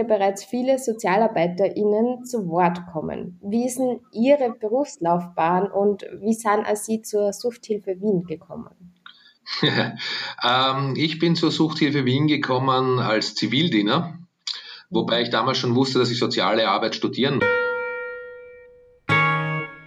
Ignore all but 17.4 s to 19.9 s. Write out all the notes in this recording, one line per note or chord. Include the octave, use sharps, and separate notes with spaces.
A#4 B4
D#3 C#4 A#4 C#5